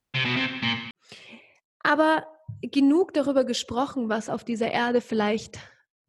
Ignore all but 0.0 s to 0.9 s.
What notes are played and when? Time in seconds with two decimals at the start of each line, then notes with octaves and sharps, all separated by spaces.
0.15 C3
0.25 B2
0.37 C3
0.63 A#2